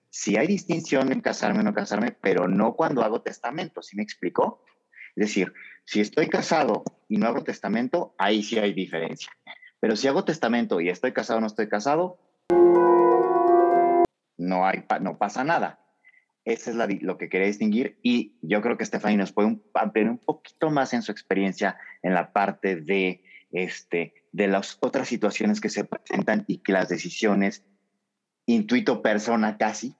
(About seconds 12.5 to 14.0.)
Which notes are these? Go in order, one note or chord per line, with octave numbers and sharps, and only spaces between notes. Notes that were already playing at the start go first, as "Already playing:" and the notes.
Already playing: F3 A3 C#4 C5 F#5
B4
A#4
B4
F#4
F4
F#4
G4
C5
G3 C4 F4 C5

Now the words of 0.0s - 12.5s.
si hay distinción en casarme o no casarme, pero no cuando hago testamento, ¿sí me explico? Es decir, si estoy casado y no hago testamento, ahí sí hay diferencia. Pero si hago testamento y estoy casado o no estoy casado,